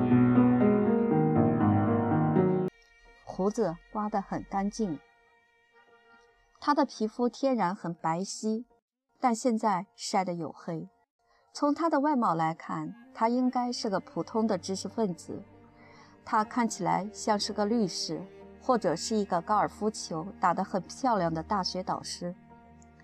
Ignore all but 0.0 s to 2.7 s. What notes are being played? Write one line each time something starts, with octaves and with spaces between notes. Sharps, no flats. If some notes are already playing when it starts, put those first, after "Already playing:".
Already playing: B1 G#3 B3
B2
B3
G#3
A#3
D#3
A#1
G#2
A#3
D#3
F#3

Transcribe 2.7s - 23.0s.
胡子刮得很干净。他的皮肤天然很白皙，但现在晒得黝黑。从他的外貌来看，他应该是个普通的知识分子。他看起来像是个律师，或者是一个高尔夫球打得很漂亮的大学导师。